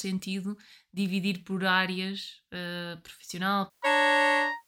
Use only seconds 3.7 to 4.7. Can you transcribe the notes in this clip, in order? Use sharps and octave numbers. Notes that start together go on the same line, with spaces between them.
D4 C#5 A#5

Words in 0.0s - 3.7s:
sentido dividir por áreas eh, profissional,